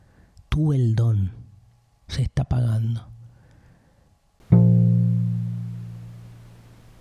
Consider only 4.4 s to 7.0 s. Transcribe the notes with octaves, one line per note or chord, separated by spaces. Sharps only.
A#2 F3